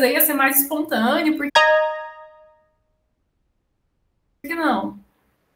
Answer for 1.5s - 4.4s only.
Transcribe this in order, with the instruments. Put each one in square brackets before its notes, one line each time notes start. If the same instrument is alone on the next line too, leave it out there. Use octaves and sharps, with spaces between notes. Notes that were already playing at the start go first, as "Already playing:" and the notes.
[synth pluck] D#5 A#5 G#6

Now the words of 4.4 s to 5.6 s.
que não?